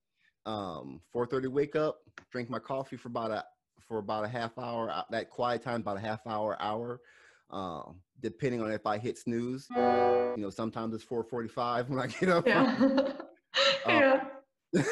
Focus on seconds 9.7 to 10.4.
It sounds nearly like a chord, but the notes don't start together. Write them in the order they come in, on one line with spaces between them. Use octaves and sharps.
B3 G2 B2